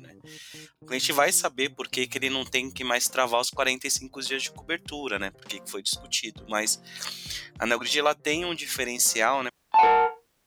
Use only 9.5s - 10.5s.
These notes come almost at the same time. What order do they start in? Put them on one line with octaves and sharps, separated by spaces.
A5 F#5 A#4